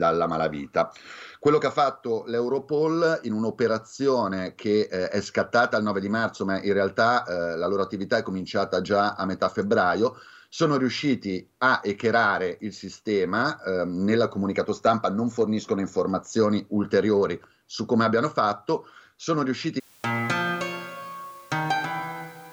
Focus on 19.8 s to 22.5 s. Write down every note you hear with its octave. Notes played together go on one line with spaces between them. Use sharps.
A#2
F3
C#5
D#3
G5
E3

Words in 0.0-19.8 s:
dalla malavita. Quello che ha fatto l'Europol in un'operazione che eh, è scattata il 9 di marzo, ma in realtà eh, la loro attività è cominciata già a metà febbraio, sono riusciti a echerare il sistema, eh, nella comunicato stampa non forniscono informazioni ulteriori su come abbiano fatto, sono riusciti